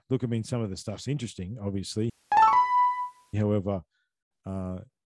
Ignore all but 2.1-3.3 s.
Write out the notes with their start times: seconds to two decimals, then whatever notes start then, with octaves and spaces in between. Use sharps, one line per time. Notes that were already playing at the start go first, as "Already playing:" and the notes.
2.32 G#5
2.37 A5
2.42 E6
2.48 C#6
2.53 B5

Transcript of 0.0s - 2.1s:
Look, I mean, some of the stuff's interesting, obviously.